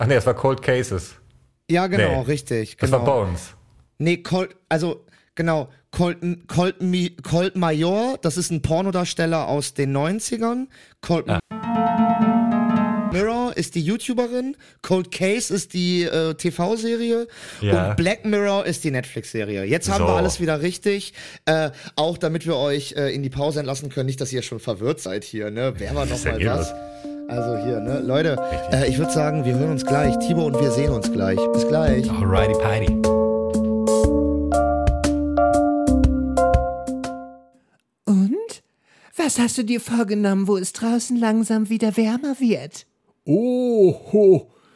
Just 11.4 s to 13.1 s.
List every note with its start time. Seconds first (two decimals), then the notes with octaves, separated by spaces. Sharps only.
11.51 A3
11.63 A#3
11.75 A3
11.86 A#3
11.98 A3
12.09 A#3
12.21 G3 A3
12.51 G#3
12.69 A3
12.76 G#3